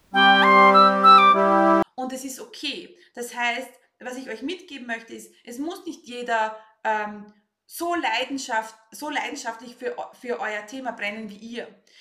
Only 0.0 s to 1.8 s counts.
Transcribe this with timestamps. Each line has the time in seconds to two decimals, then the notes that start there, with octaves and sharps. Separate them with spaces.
0.14 G3 C4 G4 G5
0.43 C6
0.74 E6
1.04 E6
1.18 D6
1.33 G3 E4 G4